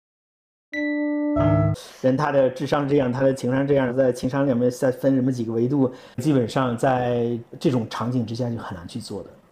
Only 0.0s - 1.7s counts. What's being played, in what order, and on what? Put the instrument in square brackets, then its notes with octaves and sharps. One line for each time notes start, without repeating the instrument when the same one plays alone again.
[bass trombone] D4 [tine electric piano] B6
[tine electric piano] C#2 G#2 D#3 [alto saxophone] E5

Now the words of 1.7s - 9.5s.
人他的智商这样，他的情商这样，在情商里面再分什么几个维度，基本上在这种场景之下就很难去做的。